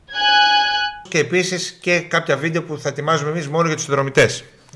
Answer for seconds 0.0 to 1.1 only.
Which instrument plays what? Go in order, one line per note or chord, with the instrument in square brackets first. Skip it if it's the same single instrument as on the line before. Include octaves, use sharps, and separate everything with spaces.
[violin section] G#5 F#6 G#6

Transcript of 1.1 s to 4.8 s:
και επίσης και κάποια βίντεο που θα ετοιμάζουμε εμείς μόνο για τους συνδρομητές.